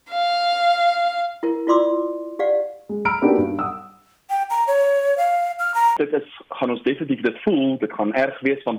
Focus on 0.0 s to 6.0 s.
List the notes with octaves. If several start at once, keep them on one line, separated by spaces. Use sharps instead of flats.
F5
E4 A#4
E4 F4 D5 C6 D6 E6
G4 D5 F5 F#5
G#3
A#5 B5 E6 F6 D7
A#3 B3 D4 D#4 F#4 G4
G2
F#5 D#6 E6
G5
A#5
C#5
F5
F6
A#5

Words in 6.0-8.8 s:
dit is, gaan ons definitief dit voel, dit gaan erg wees want